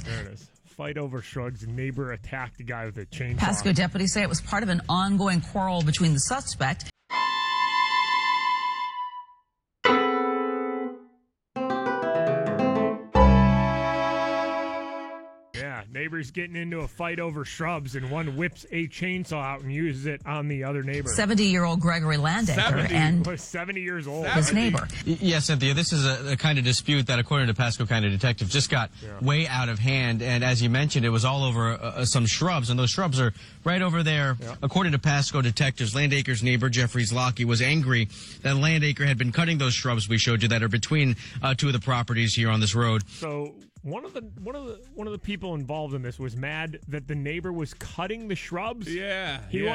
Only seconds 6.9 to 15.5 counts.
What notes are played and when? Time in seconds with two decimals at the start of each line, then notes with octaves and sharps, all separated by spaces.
7.10 A5 B5 C6
9.85 B3 C4 G#4 A4 B4
11.56 C4
11.70 G4
11.86 B4
12.02 E4
12.15 E3
12.27 C#3
12.46 G#2
12.59 C4
12.75 A3
13.15 C2 C#4 E4 A5 B5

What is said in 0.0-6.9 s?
There it is. Fight over shrugs. Neighbor attacked the guy with a chainsaw. Pasco deputies say it was part of an ongoing quarrel between the suspect.